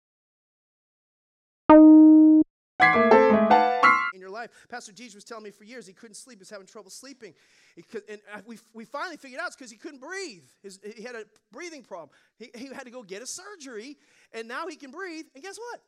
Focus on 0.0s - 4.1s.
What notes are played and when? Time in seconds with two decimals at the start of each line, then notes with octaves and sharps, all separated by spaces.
1.69 D#4
2.80 F#5 C6 D6 G#6 B6 C7
2.93 A3 A#3 D6
3.11 C4 A4
3.30 G#3 A3
3.50 B4 F5 F#5 A5
3.83 C6 C#6 E6 F6 B6 C7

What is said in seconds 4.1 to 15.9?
in your life. Pastor Deej was telling me for years he couldn't sleep. He was having trouble sleeping. Could, and uh, we, we finally figured out it's because he couldn't breathe. His, he had a breathing problem. He, he had to go get a surgery, and now he can breathe. And guess what?